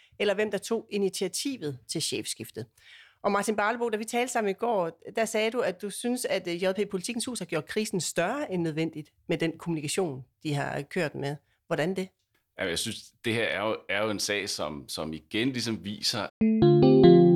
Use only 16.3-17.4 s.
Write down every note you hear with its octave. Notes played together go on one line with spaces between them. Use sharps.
A3
D3 F4
C4 G4
F3 F4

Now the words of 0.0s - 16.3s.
eller hvem der tog initiativet til chefskiftet. Og Martin Barlebo, da vi talte sammen i går, der sagde du, at du synes, at øh, JP Politikens Hus har gjort krisen større end nødvendigt med den kommunikation, de har kørt med. Hvordan det? Jeg synes, det her er jo, er jo en sag, som, som igen ligesom viser,